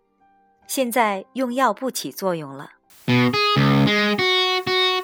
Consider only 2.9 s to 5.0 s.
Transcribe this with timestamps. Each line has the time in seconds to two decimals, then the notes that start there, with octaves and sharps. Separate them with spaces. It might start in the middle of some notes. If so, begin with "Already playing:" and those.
3.09 B2
3.34 G#4
3.57 C#2
3.87 G#3
4.19 F#4
4.67 F#4